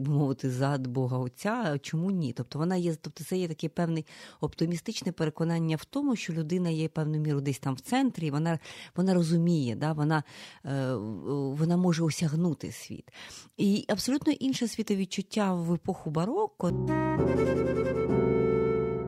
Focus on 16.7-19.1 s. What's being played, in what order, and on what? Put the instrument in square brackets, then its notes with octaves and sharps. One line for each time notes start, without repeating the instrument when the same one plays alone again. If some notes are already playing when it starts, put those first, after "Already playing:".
Already playing: [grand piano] C2 C3 F#3
[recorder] D#4
[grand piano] E2 C3 F#3 C#4 [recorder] A4
[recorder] C5
A4
C5
A4
C5
A4
C5
A4
[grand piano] C#2 C3 F#3 [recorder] A4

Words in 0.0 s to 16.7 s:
би мовити, зад Бога Отця. Чому ні? Тобто вона є, тобто це є таке певне оптимістичне переконання в тому, що людина є певною мірою десь там в центрі, вона вона розуміє, да, вона е, вона може осягнути світ. І абсолютно інше світовідчуття в епоху бароко,